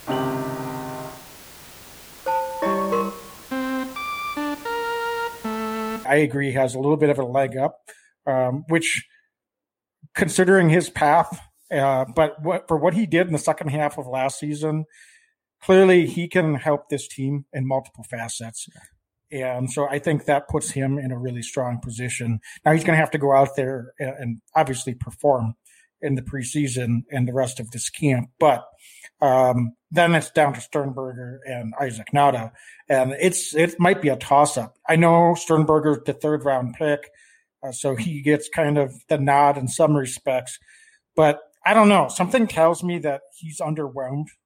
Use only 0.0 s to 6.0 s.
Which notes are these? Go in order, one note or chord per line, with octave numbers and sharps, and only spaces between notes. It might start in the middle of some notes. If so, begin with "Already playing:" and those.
G#1 C#2 C3 G4 F#7
C5 A5
G3 E4 C#5 D#5 C#6
A#4 C6
C4
D6
D4
A#4
A3